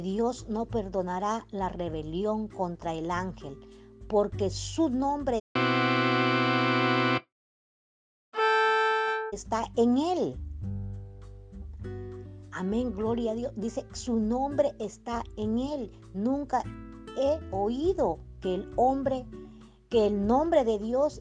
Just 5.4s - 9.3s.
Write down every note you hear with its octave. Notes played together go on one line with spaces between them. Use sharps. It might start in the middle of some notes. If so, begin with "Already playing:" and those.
B2 C4 E4 F#4 D6
A4 G5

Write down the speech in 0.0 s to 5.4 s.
Dios no perdonará la rebelión contra el ángel, porque su nombre